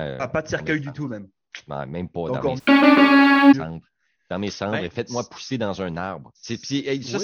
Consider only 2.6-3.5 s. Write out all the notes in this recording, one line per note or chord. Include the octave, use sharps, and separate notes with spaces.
C#4
D4
C#4